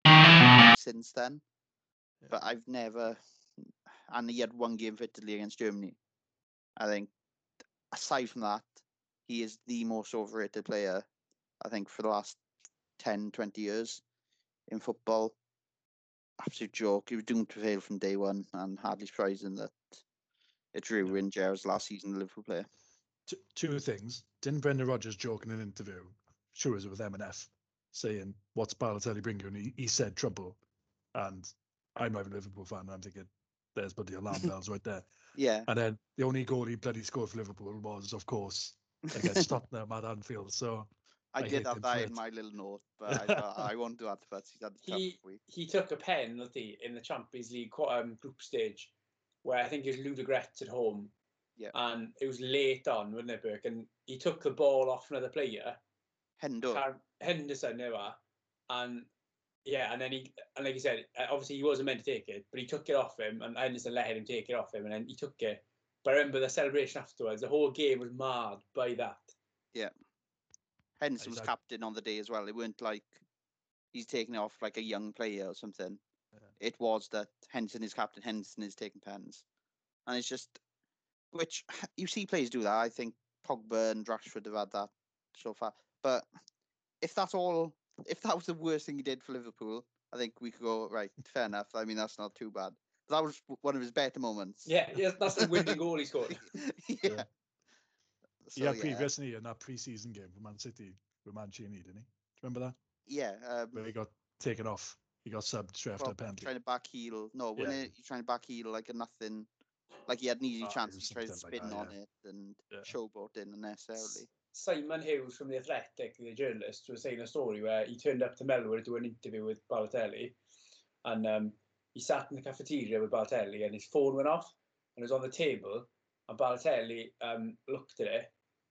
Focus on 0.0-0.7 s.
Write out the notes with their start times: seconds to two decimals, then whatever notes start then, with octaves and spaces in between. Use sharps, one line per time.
0.06 D#3
0.24 E3
0.41 B2
0.58 A#2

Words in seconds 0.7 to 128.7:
since then. Yeah. But I've never, and he had one game for Italy against Germany. I think, aside from that, he is the most overrated player, I think, for the last 10, 20 years in football. Absolute joke. He was doomed to fail from day one, and hardly surprising that it it's ruined Gerrard's last season the Liverpool player. T- two things. Didn't Brendan Rodgers joke in an interview? Sure, as it was with M&F, saying, "What's Balotelli bring you?" And he, he said trouble. And I'm not even a Liverpool fan. And I'm thinking, there's bloody alarm bells right there. Yeah, And then the only goal he bloody scored for Liverpool was, of course, against Tottenham at Anfield. So I, I did have that in it. my little note, but I, thought, I won't do that But he's had a tough He- week. he took a penalty in the Champions League qu- um, group stage where I think it was Ludogorets at home. Yeah. And it was late on, wasn't it, Burke? And he took the ball off another player, Hendo. Har- Henderson, there were. And yeah, and then he, and like you said, uh, obviously he wasn't meant to take it, but he took it off him, and Henderson let him take it off him, and then he took it. But I remember the celebration afterwards, the whole game was marred by that. Yeah. Henderson was Exact- captain on the day as well. It weren't like he's taking off like a young player or something. Yeah. It was that Henderson is captain, Henderson is taking pens. And it's just, which you see players do that. I think Pogba and Rashford have had that so far. But if that's all, if that was the worst thing he did for Liverpool, I think we could go, right, fair enough. I mean, that's not too bad. But that was one of his better moments. Yeah, yeah that's the winning goal he scored. yeah. Yeah. So, he had yeah, previously in that pre-season game for Man City with Mancini, didn't he? Do you remember that? yeah, um, Where he got taken off. He got subbed straight after well, a penalty. trying to back heel. No, when Yeah. it, he's trying to back heel like a nothing, Like he had an easy oh, chance to try to spin like that, on yeah. it and yeah. showboat didn't necessarily. Simon Hughes from The Athletic, the journalist, was saying a story where he turned up to Melbourne to do an interview with Balotelli and um, he sat in the cafeteria with Balotelli and his phone went off and it was on the table and Balotelli um, looked at it